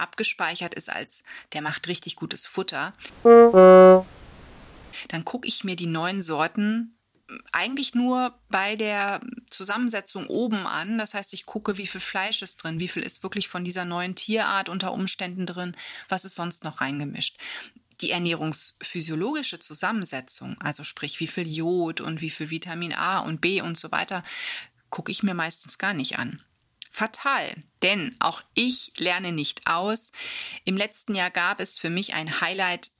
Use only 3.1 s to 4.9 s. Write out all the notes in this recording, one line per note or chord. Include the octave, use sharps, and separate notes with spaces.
A#3
F#3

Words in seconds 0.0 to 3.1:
abgespeichert ist als der macht richtig gutes Futter,